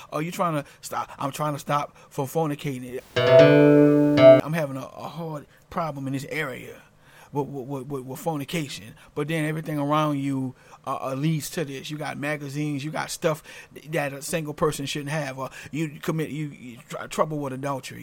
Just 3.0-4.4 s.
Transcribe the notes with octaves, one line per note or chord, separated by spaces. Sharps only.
B2
C3
D3
C3